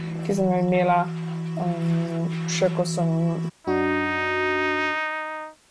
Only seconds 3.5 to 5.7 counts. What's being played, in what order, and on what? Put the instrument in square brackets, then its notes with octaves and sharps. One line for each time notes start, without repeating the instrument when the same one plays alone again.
[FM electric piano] F#2 D4 F#4 [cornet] D#4